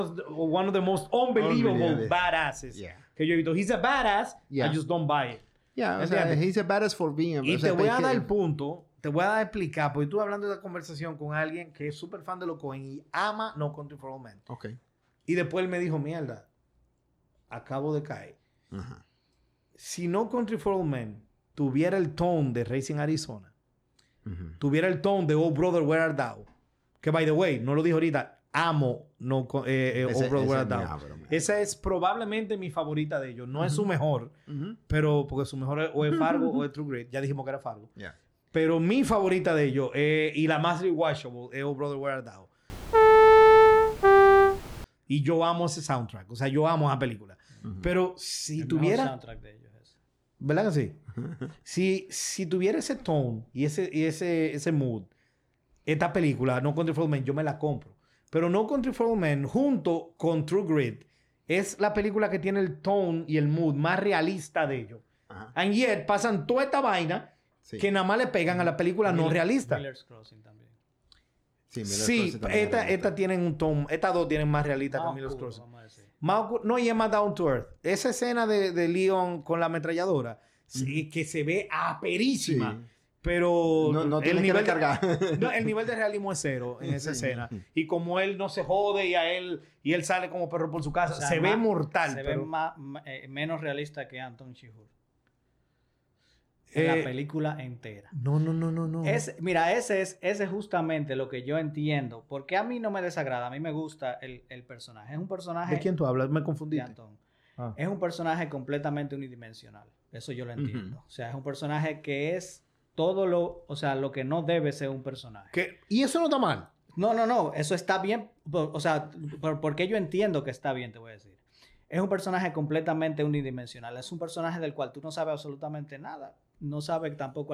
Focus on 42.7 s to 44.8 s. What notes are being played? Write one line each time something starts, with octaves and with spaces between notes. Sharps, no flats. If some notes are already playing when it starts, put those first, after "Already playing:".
A4
G4